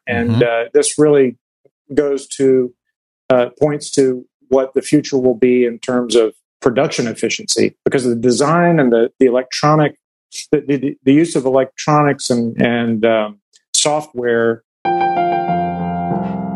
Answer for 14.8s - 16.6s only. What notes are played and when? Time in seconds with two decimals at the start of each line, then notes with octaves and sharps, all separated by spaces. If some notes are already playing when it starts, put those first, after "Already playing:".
14.85 F3 G5
15.01 G5
15.17 F3 F5
15.32 G5
15.48 F2 F5
15.79 F2
16.11 C2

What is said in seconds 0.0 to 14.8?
And uh, this really goes to uh, points to what the future will be in terms of production efficiency. Because the design and the, the electronic the, the, the use of electronics and, and um, software